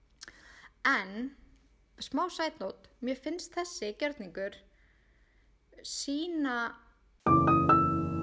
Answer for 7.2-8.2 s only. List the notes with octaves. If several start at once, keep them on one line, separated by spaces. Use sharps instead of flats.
F#1 E2 C#3 E3 D6
D#6
E6